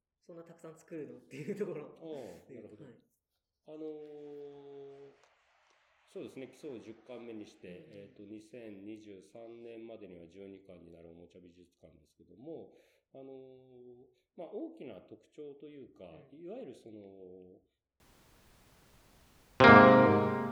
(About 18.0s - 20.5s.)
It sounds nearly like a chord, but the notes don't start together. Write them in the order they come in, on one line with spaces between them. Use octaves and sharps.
C3 A#3 G#2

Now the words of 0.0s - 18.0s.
そんなたくさん作るのっていうところ。ああ、なるほど。はいあのー そうですね、基礎を10巻目にして、うんえっ、と、2023年までには12巻になるおもちゃ美術館ですけども、あのーまあ、大きな特徴というか、ういわゆるその、